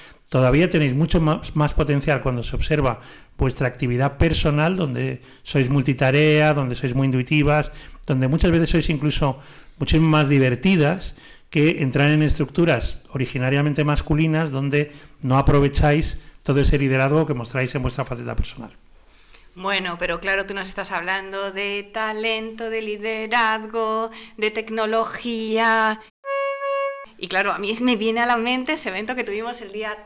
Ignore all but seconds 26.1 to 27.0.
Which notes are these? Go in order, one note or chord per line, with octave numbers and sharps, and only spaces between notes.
C#5
C#5